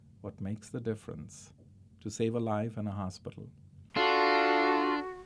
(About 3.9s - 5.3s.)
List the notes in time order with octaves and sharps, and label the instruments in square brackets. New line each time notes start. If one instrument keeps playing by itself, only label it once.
[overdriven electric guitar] D4 [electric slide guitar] F4 [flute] F#4 [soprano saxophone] A4